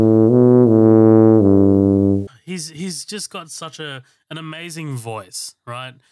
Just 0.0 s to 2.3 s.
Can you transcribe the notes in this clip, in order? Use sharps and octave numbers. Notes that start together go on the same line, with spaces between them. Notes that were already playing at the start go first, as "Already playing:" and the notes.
Already playing: A2
B2
A2
G2